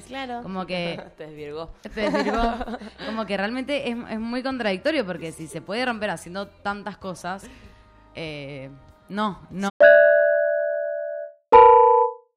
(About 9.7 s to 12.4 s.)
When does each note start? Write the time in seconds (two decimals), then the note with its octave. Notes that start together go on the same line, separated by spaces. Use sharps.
9.81 D5 E5 F#6 G#6
11.52 A#4 B4 A5 B5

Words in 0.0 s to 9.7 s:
Claro. Como que Te desvirgó. te desvirgó. Como que realmente es, es muy contradictorio porque si se puede romper haciendo tantas cosas, eh, no, no.